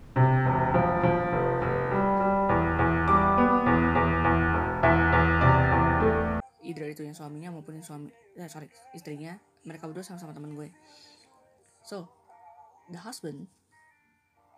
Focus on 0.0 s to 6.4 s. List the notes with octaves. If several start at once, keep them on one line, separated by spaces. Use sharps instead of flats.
C3
E1
F3
F3
F1
F1
G3
G3
E2
E2
G3 D6
B3
E2
E2
E2
E1
E2 E5
E2
C3 D5
E2
A3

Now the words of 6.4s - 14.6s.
either itu yang suaminya maupun yang suami eh, sorry istrinya mereka berdua sama-sama teman gue. So the husband